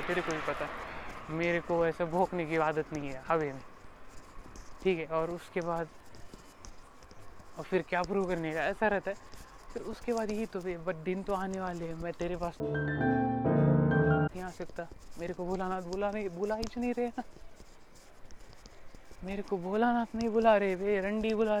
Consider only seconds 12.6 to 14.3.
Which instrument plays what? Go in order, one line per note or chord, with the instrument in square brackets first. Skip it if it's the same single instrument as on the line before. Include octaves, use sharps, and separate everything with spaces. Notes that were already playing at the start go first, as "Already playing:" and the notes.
Already playing: [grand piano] D2 D3 A3 D#4
G6
A6
A#2 A3 C4 G5 G6
D2 D3 F3 A#3 D#4
D#2 D3 A3 D#4 G5 G6
F6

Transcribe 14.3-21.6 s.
नहीं आ सकता। मेरे को भोलानाथ बुला नहीं बुला ही नहीं रहे ना। मेरे को भोलानाथ नहीं बुला रहे, वे रंडी बुला